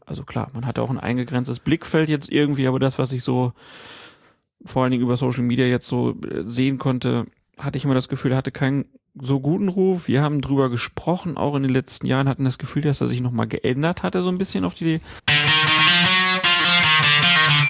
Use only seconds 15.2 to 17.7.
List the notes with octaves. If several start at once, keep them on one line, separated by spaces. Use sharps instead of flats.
D3
D#3
D#3
D#3
F3
F#3
F3
D#3
F3
D#3
D3
F3
D#3
D3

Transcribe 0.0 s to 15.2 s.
also klar, man hatte auch ein eingegrenztes Blickfeld jetzt irgendwie, aber das, was ich so vor allen Dingen über Social Media jetzt so äh, sehen konnte, hatte ich immer das Gefühl, er hatte keinen so guten Ruf. Wir haben drüber gesprochen, auch in den letzten Jahren hatten das Gefühl, dass er sich nochmal geändert hatte, so ein bisschen auf die